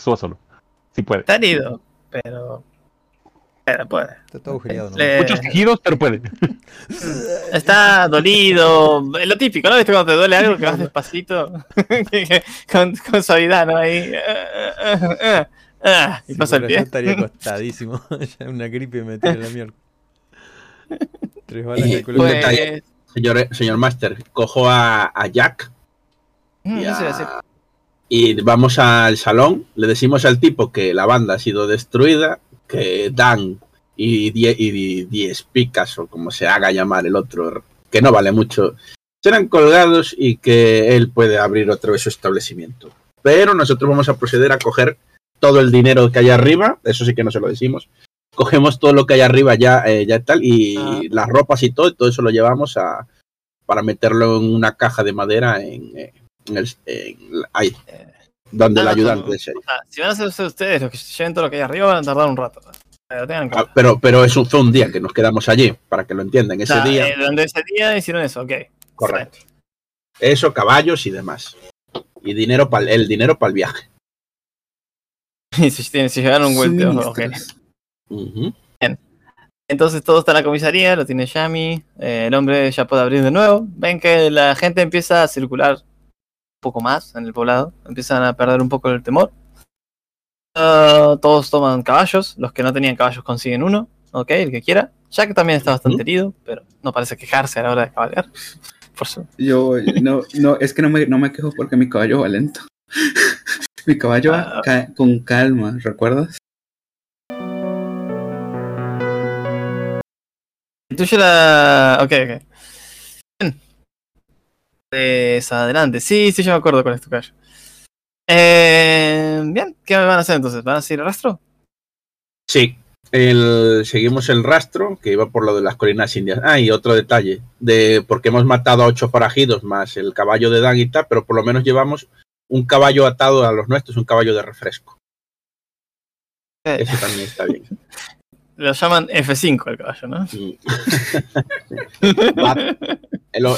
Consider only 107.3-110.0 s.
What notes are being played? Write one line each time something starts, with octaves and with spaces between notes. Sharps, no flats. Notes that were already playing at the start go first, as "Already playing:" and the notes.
Already playing: B3 D5
F#3
F#3 C#5
B3
B2 A4
B3
B2
B2
B2 B4
B2
B2 C#5
F#3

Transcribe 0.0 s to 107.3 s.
suba solo. Si puede. Está herido, pero. Pero puede. Está todo agujereado, ¿no? Le- Muchos quejidos, pero puede. Está dolido. Lo típico, ¿no? ¿Viste cuando te duele algo que vas despacito? Con, con suavidad, ¿no? Ahí. ah, ah, ah, ah, y Si pasa el fuera yo pie. estaría acostadísimo. ya una gripe me tira la mierda. Tres balas Y Pues- detalle, señor, señor Master, cojo a, a Jack Mm, a y vamos al salón, le decimos al tipo que la banda ha sido destruida, que Dan y Die, y Diez Picas, o como se haga llamar el otro, que no vale mucho, serán colgados y que él puede abrir otra vez su establecimiento. Pero nosotros vamos a proceder a coger todo el dinero que hay arriba, eso sí que no se lo decimos, cogemos todo lo que hay arriba ya, eh, ya tal, y Ah. las ropas y todo, y todo eso lo llevamos a para meterlo en una caja de madera en, eh, en el en ahí, donde el ah, ayudante no. sheriff. Ah, si van a ser ustedes los que lleven todo lo que hay arriba, van a tardar un rato. Pero tengan en Ah, pero, pero eso fue un día que nos quedamos allí, para que lo entiendan. Ese día, eh, durante ese día hicieron eso, ok. correcto. Eso, caballos y demás. Y dinero para el dinero para el viaje. Y si, si llegaron un vuelto, ok. Suministros. Ujú. Entonces todo está en la comisaría, lo tiene Yami, eh, el hombre ya puede abrir de nuevo. Ven que la gente empieza a circular poco más en el poblado, empiezan a perder un poco el temor. Ah, todos toman caballos, los que no tenían caballos consiguen uno, ok, el que quiera. Jack también está bastante herido, pero no parece quejarse a la hora de cabalgar. Por su... Yo, no, no, es que no me, no me quejo porque mi caballo va lento. mi caballo va Ah. ca- con calma, ¿recuerdas?